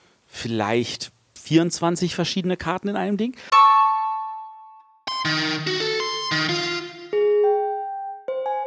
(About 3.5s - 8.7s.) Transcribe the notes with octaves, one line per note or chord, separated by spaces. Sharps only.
A5 C#6 D6 E6
C6
D#3
F#4
A4
C6
D#3
F4
G#4
G5
C5
G#5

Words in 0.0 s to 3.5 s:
vielleicht 24 verschiedene Karten in einem Ding.